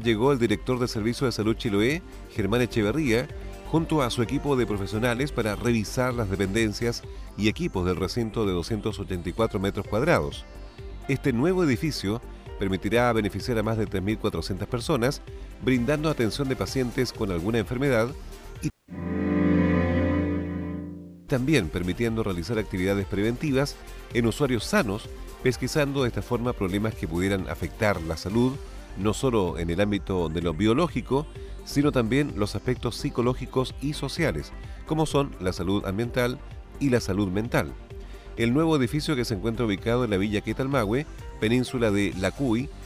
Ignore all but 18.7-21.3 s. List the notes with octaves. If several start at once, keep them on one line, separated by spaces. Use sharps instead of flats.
F2 D3 G3 B3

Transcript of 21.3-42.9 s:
también permitiendo realizar actividades preventivas en usuarios sanos, pesquisando de esta forma problemas que pudieran afectar la salud, no solo en el ámbito de lo biológico, sino también los aspectos psicológicos y sociales, como son la salud ambiental y la salud mental. El nuevo edificio que se encuentra ubicado en la villa Quetalmahue, península de Lacuy,